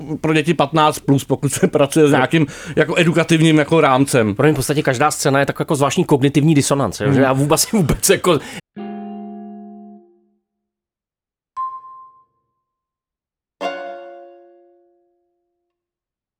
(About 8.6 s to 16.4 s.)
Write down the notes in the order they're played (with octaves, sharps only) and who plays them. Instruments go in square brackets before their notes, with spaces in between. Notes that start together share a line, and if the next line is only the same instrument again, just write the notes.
[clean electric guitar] G#3 F4 G4
[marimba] C6
[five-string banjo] D4 F4 C#5 F5 F#5